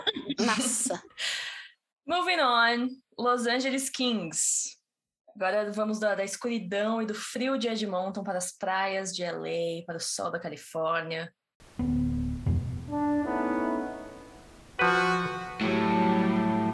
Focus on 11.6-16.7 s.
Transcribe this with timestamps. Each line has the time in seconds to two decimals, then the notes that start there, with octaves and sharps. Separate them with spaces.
11.79 D1 B3
12.46 E2 G2 B2
12.89 D4
13.24 A3 B3 C#4 D#4 E4
14.79 F3 F#4 B4
15.61 A2 F#3 G3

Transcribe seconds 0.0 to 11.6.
Nossa. Moving on, Los Angeles Kings. Agora vamos da, da, escuridão e do frio de Edmonton para as praias de LA, para o sol da Califórnia.